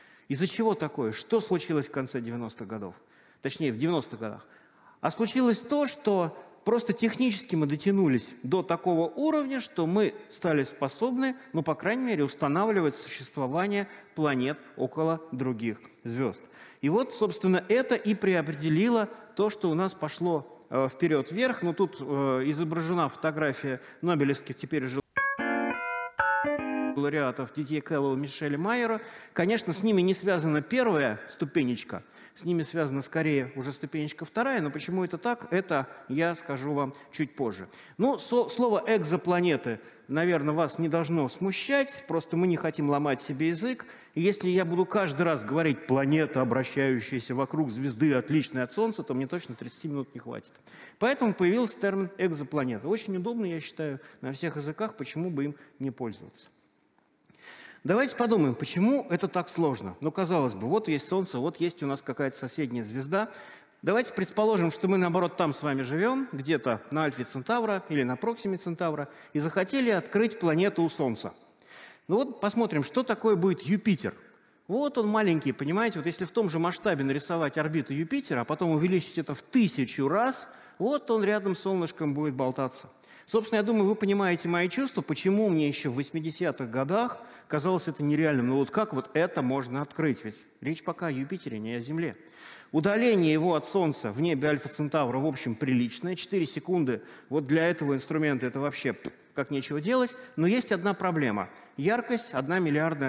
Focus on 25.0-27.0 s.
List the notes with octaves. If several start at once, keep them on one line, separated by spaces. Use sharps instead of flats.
C#5
A#3 C#4 D4 F4
B4 F5
C#5 A5 E6 F#6
D4 D5
C4 D#4 G#4 G#5